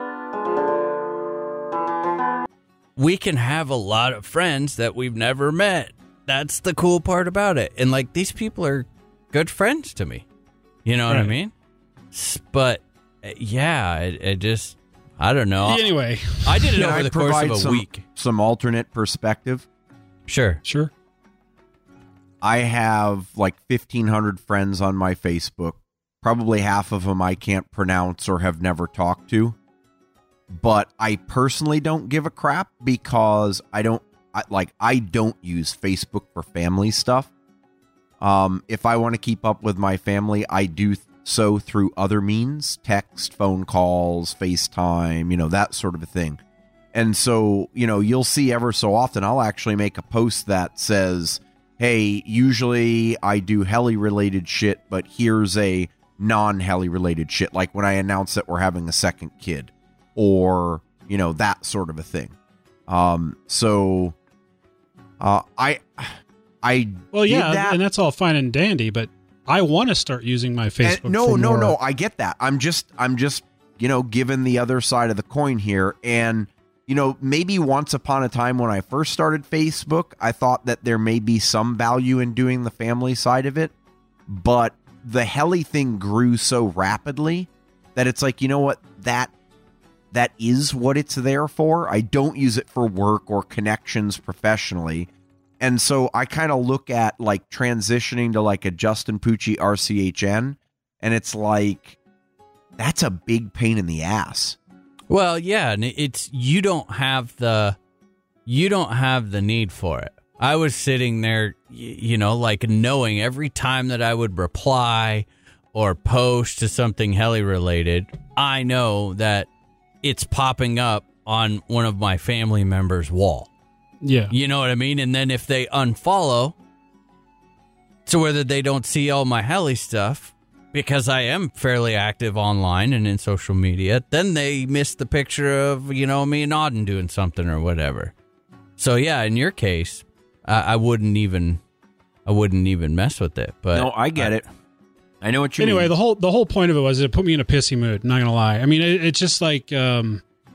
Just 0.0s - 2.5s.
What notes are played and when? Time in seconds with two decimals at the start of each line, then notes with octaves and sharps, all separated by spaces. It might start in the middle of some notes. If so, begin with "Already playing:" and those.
Already playing: B3 D4 F4
0.33 G#3
0.45 F3
0.57 D3
0.68 D3
1.72 E3
1.87 E3
2.03 E3
2.18 B3